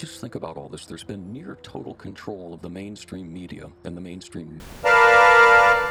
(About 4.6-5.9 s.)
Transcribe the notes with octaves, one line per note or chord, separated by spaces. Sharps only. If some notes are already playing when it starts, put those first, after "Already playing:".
A#4 B4 D5 F5 A5